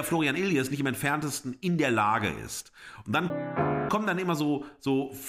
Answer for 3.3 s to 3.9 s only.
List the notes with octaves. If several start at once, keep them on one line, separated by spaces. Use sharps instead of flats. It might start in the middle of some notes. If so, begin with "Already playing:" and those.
Already playing: C3 E3 D4
D2 D3 G#3 B3 F4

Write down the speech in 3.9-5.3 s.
kommen dann immer so so